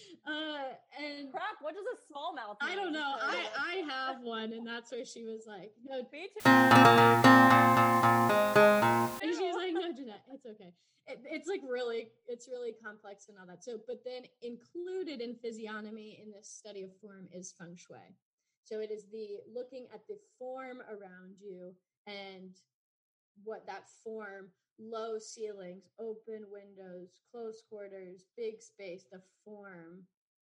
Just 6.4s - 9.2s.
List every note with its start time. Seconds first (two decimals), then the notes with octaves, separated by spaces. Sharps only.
6.45 A#2 C4
6.71 A#2 C4
6.85 A#3
6.98 A#2
7.24 A#2 C4
7.50 A#2
7.77 A#2
8.03 A#2
8.29 G#3
8.55 G#3
8.82 A#2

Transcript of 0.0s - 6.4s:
Uh, and Crap. What does a small mouth? I don't know. I I have one, and that's where she was like, "No." Me too.